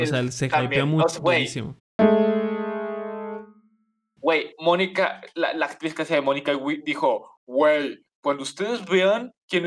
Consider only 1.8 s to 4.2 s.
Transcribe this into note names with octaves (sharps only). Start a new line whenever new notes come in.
G#3 A3